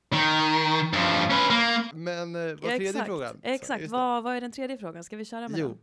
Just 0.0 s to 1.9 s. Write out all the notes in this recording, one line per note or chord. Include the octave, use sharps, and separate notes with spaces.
D#3
G2 F3
C#4 B4
A#3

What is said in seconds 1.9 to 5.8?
Men eh, vad tredje frågan? Exakt, vad, vad är den tredje frågan? Ska vi köra med Jo, den?